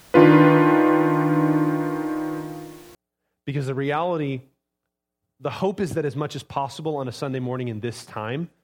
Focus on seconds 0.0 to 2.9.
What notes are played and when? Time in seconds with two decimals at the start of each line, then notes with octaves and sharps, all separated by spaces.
0.14 D#3 D4 F4 B4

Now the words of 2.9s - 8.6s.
Because the reality, the hope is that as much as possible on a Sunday morning in this time,